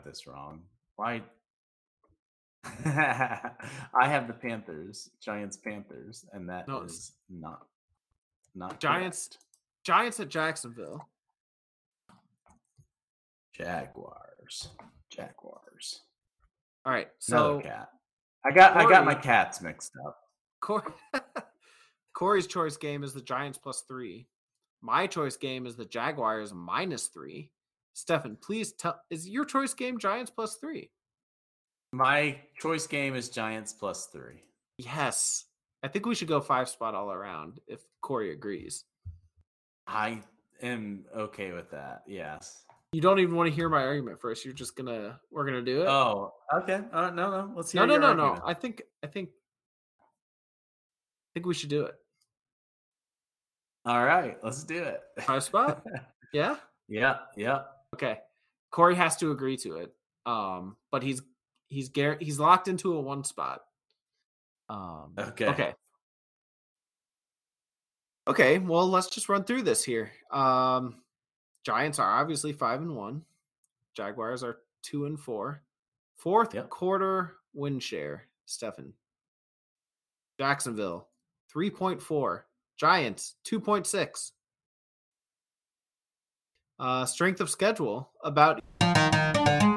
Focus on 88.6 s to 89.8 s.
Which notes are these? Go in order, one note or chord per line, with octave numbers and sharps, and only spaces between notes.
F3
D#3
D#3
D4
D3
G#3